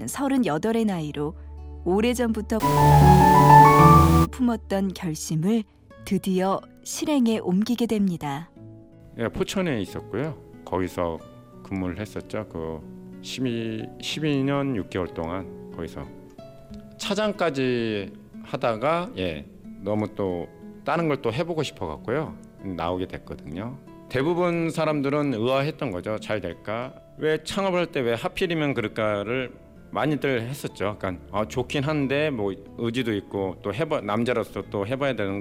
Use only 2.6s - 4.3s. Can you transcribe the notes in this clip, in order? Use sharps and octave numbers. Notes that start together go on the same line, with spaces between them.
D3 B5
D2 A5
G#5
F#3
G#5
D3 A5
B5
D3
A5
D3 C#6
E2 D6
E2